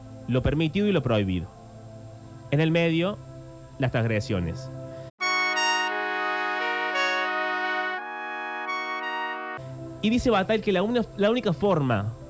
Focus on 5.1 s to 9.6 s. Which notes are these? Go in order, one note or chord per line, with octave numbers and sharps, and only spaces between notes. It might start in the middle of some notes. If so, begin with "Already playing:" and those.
G#3 D#4 F#4 C#6
A#5
G#4
A#4
C#5
D#5
F#5
A#3 D#4 F#4 G#5
C#6
A#5